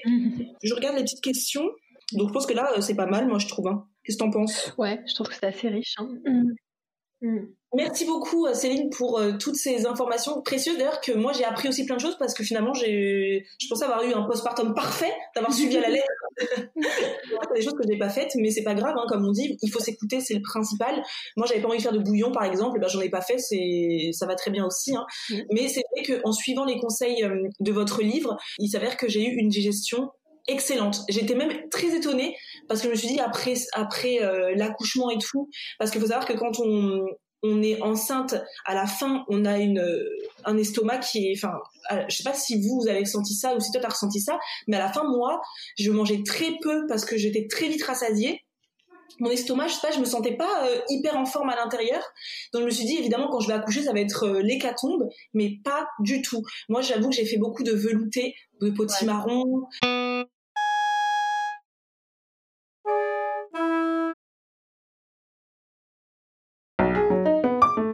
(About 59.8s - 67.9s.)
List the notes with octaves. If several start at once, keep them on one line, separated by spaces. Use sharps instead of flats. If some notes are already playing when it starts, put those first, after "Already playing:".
B3
G#5
G#4 D5
E4
B1
G#4
F#3
D#4
B3
D6
A3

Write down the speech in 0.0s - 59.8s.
Mm. Je regarde les petites questions. Donc je pense que là, c'est pas mal, moi je trouve. Hein. Qu'est-ce que t'en penses? Ouais, je trouve que c'est assez riche. Hein. Mm. Mm. Merci beaucoup Céline pour euh, toutes ces informations précieuses d'ailleurs que moi j'ai appris aussi plein de choses parce que finalement j'ai je pensais avoir eu un postpartum parfait d'avoir suivi à la lettre des choses que j'ai pas faites mais c'est pas grave hein, comme on dit il faut s'écouter c'est le principal moi j'avais pas envie de faire de bouillon par exemple ben j'en ai pas fait c'est ça va très bien aussi hein. Mm. mais c'est vrai qu'en suivant les conseils euh, de votre livre il s'avère que j'ai eu une digestion excellente. J'étais même très étonnée parce que je me suis dit après après euh, l'accouchement et tout, parce qu'il faut savoir que quand on on est enceinte, à la fin, on a une un estomac qui est, enfin, euh, je sais pas si vous, vous avez ressenti ça ou si toi t'as ressenti ça, mais à la fin, moi, je mangeais très peu parce que j'étais très vite rassasiée mon estomac, je sais pas, je me sentais pas euh, hyper en forme à l'intérieur. Donc je me suis dit évidemment quand je vais accoucher, ça va être euh, l'hécatombe, mais pas du tout. Moi, j'avoue que j'ai fait beaucoup de velouté, de potimarron,